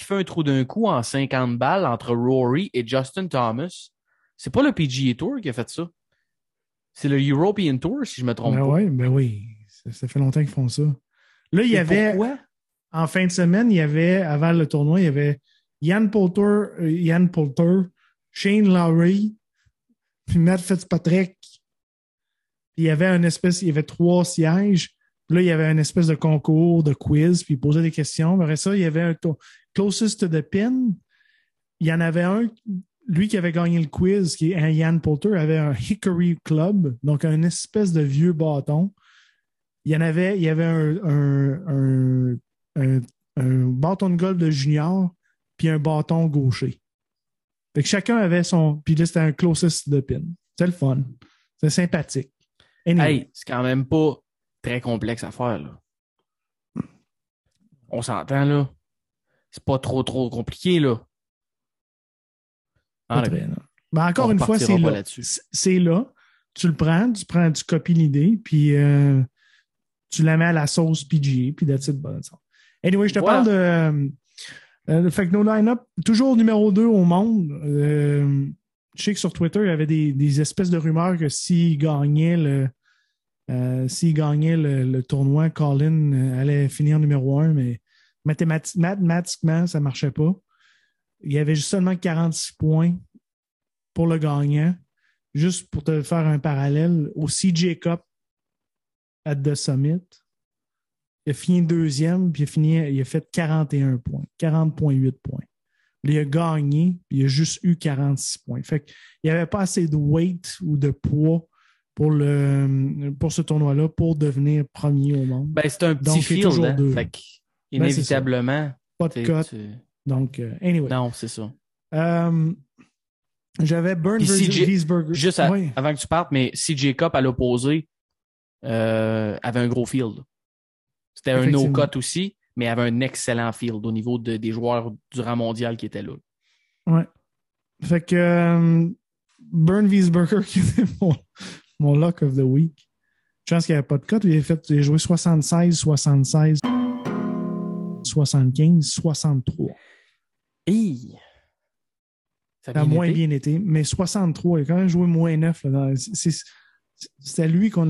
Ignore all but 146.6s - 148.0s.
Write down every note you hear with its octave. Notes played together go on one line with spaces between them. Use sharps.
A#2 B3 C6
B2 F3 G#3